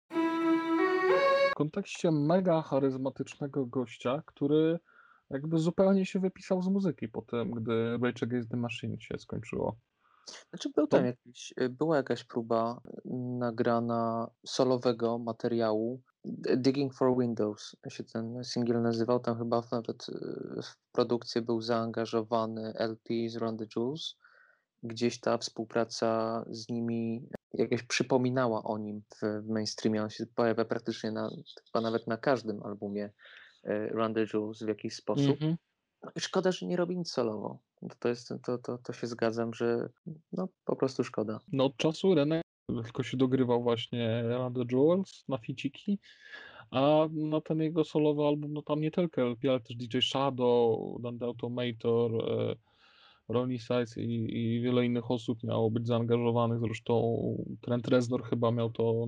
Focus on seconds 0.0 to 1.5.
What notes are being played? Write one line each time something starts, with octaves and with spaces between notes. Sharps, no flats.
E4
E4
F#4
C#5